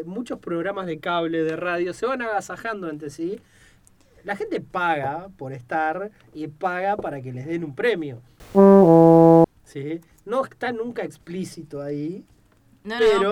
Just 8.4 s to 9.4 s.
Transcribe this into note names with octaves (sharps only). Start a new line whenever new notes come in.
G3
E3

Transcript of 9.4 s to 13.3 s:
¿sí? No está nunca explícito ahí. No, pero no,